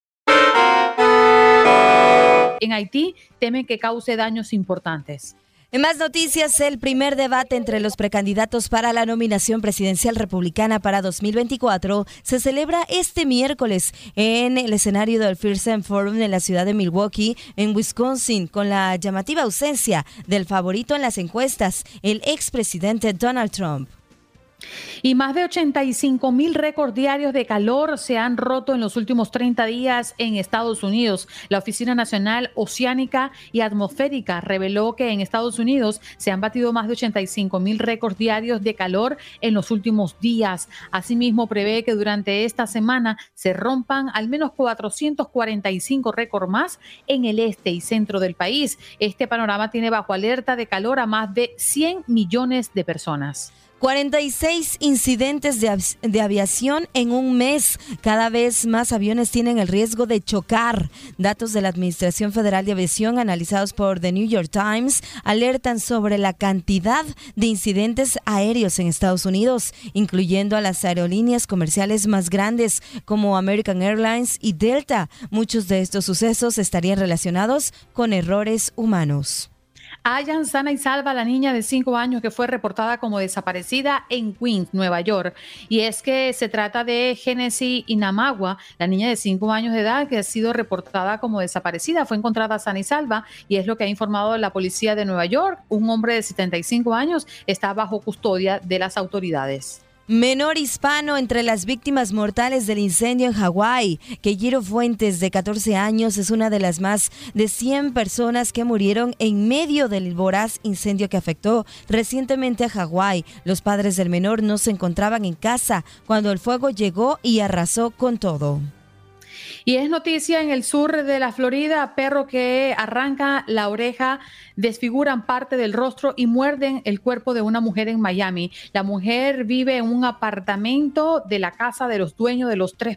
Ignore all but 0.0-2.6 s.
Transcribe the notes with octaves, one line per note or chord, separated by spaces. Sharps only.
D4 D#4 A4 A#4 C5 C#5
A#3 C4 F4 F#4 A#4
B3 A4
D3 E3 F#3 G3 B3 E4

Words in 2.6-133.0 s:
En Haití temen que cause daños importantes. En más noticias, el primer debate entre los precandidatos para la nominación presidencial republicana para 2024 se celebra este miércoles en el escenario del First Forum en la ciudad de Milwaukee, en Wisconsin, con la llamativa ausencia del favorito en las encuestas, el expresidente Donald Trump. Y más de 85 mil récords diarios de calor se han roto en los últimos 30 días en Estados Unidos. La Oficina Nacional Oceánica y Atmosférica reveló que en Estados Unidos se han batido más de 85 mil récords diarios de calor en los últimos días. Asimismo, prevé que durante esta semana se rompan al menos 445 récords más en el este y centro del país. Este panorama tiene bajo alerta de calor a más de 100 millones de personas. 46 incidentes de, aviación en un mes. Cada vez más aviones tienen el riesgo de chocar. Datos de la Administración Federal de Aviación analizados por The New York Times alertan sobre la cantidad de incidentes aéreos en Estados Unidos, incluyendo a las aerolíneas comerciales más grandes como American Airlines y Delta. Muchos de estos sucesos estarían relacionados con errores humanos hayan sana y salva a la niña de 5 años que fue reportada como desaparecida en Queens, Nueva York. Y es que se trata de Genesis Inamagua, la niña de 5 años de edad que ha sido reportada como desaparecida. Fue encontrada sana y salva y es lo que ha informado la policía de Nueva York. Un hombre de 75 años está bajo custodia de las autoridades. Menor hispano entre las víctimas mortales del incendio en Hawái. Kejiro Fuentes, de 14 años, es una de las más de 100 personas que murieron en medio del voraz incendio que afectó recientemente a Hawái. Los padres del menor no se encontraban en casa cuando el fuego llegó y arrasó con todo. Y es noticia en el sur de la Florida, perro que arranca la oreja, desfiguran parte del rostro y muerden el cuerpo de una mujer en Miami. La mujer vive en un apartamento de la casa de los dueños de los tres